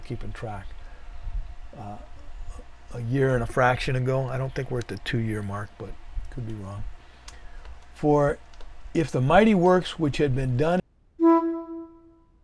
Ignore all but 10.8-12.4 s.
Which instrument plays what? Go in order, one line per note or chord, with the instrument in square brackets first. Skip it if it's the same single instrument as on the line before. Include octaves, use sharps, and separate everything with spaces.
[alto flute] E4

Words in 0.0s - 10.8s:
keeping track. Uh, a year and a fraction ago. I don't think we're at the two year mark, but could be wrong. For if the mighty works which had been done